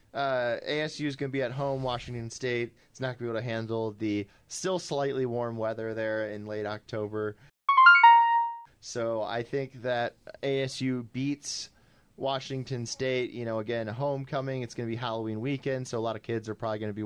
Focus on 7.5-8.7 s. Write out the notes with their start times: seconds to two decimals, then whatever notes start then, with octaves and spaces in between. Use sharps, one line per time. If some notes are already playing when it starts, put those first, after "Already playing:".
7.69 C#6
7.77 C6
7.86 F6
7.95 C#7
8.03 A#5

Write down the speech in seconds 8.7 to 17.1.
So I think that ASU beats Washington State. You know, again, homecoming. It's going to be Halloween weekend, so a lot of kids are probably going to